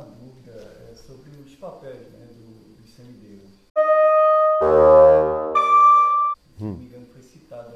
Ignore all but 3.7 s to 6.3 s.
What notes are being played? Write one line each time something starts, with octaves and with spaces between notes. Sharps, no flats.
D#5
D#2
D6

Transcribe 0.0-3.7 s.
dúvida é, sobre os papéis né, do, dos semideuses.